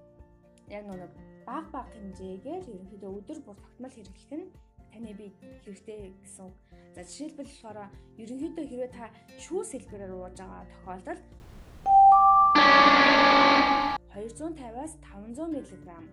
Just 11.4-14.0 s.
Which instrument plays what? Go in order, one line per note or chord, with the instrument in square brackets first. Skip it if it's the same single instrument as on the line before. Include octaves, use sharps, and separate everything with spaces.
[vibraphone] G5
D6
[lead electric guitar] C#4 D4